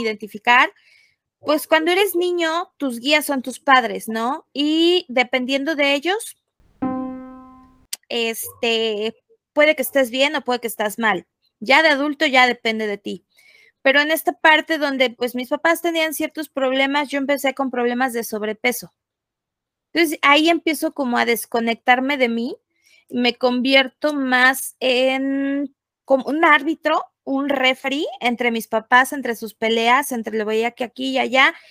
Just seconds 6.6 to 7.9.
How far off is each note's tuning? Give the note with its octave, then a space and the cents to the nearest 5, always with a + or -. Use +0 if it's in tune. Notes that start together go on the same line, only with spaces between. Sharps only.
C4 -25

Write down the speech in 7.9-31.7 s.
este, puede que estés bien o puede que estés mal. Ya de adulto ya depende de ti. Pero en esta parte donde pues mis papás tenían ciertos problemas, yo empecé con problemas de sobrepeso. Entonces ahí empiezo como a desconectarme de mí me convierto más en como un árbitro, un referee entre mis papás, entre sus peleas, entre lo veía que aquí y allá.